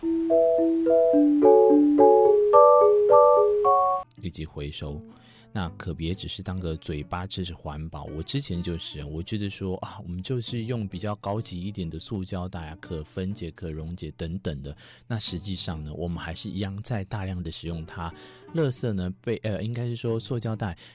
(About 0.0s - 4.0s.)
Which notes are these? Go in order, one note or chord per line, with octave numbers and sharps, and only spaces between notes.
E4
B4 E5
E4
B4 E5
D4
F#4 A4 C#5 G#5
D4
F#4 A4 C#5 G#5
G#4
B4 D5 A5 D6
G#4
B4 D5 A5 D6
G#4
C#5 F#5 C#6